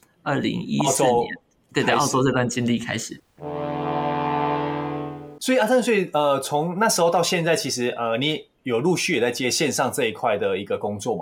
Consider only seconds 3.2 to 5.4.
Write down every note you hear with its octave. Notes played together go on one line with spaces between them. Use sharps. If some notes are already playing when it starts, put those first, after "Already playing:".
E2 D3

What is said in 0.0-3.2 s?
二零一四年，对对，澳洲这段经历开始。